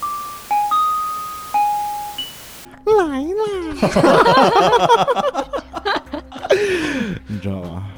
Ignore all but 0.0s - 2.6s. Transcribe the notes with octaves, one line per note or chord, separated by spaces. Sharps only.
D6
G#5
D#6
G#5
F#7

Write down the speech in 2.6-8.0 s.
来啦，你知道吧？